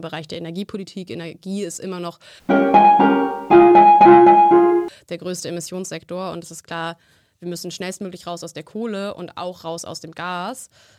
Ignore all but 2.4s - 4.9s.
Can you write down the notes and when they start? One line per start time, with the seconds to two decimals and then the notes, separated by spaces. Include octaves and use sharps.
2.49 C#4 G4 A#4 G5
2.74 G#5
2.99 C#4 G4 A#4 A#5
3.50 F4 G#4 G#5
3.75 G#5
4.00 F4 G#4 G#5
4.26 G#5
4.51 F4 G#4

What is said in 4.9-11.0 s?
der größte Emissionssektor und es ist klar, wir müssen schnellstmöglich raus aus der Kohle und auch raus aus dem Gas.